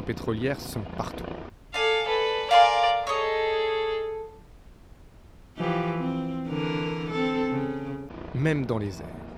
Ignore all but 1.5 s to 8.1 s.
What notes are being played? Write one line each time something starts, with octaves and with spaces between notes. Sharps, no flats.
A4 D5 F5 G#5
A4 B4
A#4 D5 F5 G#5 C6
G#4 A4 C#5 D#5
E3 F3 G4
C4
D3 E3 A#4
C4 A4
C#3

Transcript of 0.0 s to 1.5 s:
pétrolière sont partout,